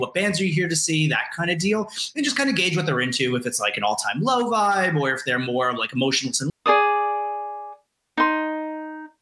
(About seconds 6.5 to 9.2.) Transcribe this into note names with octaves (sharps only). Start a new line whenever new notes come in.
G#4 A4 D5 D#6
D#4 C6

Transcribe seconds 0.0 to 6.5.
What bands are you here to see?" That kind of deal, and just kind of gauge what they're into. If it's like an all-time low vibe, or if they're more of like Motionless in